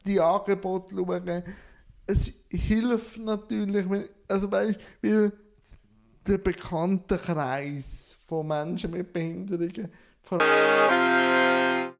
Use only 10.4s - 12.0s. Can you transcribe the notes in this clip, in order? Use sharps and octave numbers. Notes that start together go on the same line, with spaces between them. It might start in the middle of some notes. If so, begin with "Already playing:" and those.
Already playing: D#3 G#3 C#4
C3 F3 C4 F4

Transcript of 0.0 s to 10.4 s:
die Angebote schauen. Es hilft natürlich, also weißt, weil der bekannte Kreis von Menschen mit Behinderungen, vor